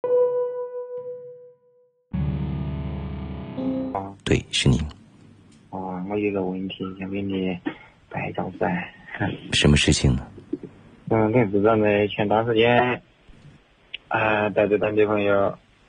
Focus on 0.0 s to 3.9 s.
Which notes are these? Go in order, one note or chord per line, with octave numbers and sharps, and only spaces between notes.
B4
D2 G2 C3 F#3 G3
C4 G#4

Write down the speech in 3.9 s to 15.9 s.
对，是您。哦，我有个问题想给你拜张噻。什么事情呢？嗯，你知道没？前段时间，啊，带着他女朋友，